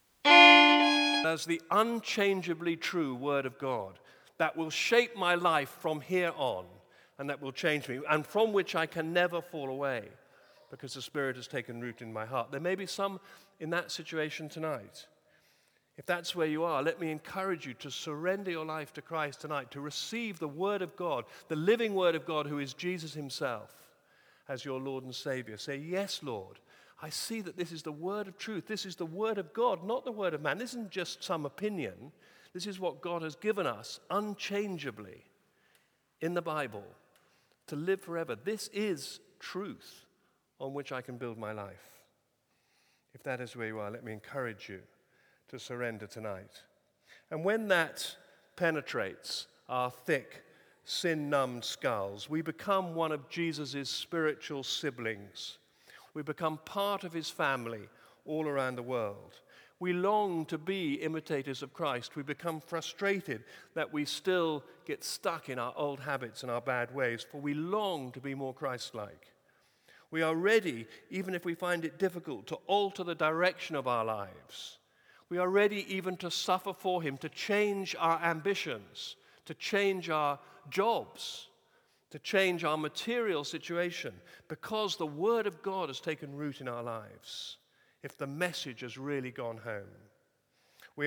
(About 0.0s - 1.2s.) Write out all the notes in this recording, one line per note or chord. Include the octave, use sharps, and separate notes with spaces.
D4 F4
G#5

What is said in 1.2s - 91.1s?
as the unchangeably true Word of God that will shape my life from here on and that will change me, and from which I can never fall away because the Spirit has taken root in my heart. There may be some in that situation tonight. If that's where you are, let me encourage you to surrender your life to Christ tonight, to receive the Word of God, the living Word of God, who is Jesus Himself, as your Lord and Savior. Say, Yes, Lord. I see that this is the word of truth. This is the word of God, not the word of man. This isn't just some opinion. This is what God has given us unchangeably in the Bible to live forever. This is truth on which I can build my life. If that is where you are, let me encourage you to surrender tonight. And when that penetrates our thick, sin numbed skulls, we become one of Jesus' spiritual siblings. We become part of his family all around the world. We long to be imitators of Christ. We become frustrated that we still get stuck in our old habits and our bad ways, for we long to be more Christ like. We are ready, even if we find it difficult, to alter the direction of our lives. We are ready even to suffer for Him, to change our ambitions, to change our jobs, to change our material situation, because the Word of God has taken root in our lives, if the message has really gone home. We